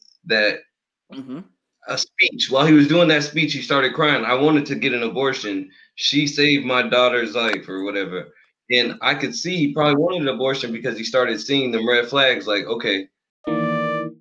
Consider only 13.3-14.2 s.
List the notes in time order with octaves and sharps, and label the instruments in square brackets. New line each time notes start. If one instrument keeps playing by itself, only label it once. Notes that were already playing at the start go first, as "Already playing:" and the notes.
[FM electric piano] D#3 E3 A#3 [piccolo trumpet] D5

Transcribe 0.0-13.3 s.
that Mm-hmm. a speech. While he was doing that speech, he started crying. I wanted to get an abortion. She saved my daughter's life or whatever. And I could see he probably wanted an abortion because he started seeing them red flags like, okay,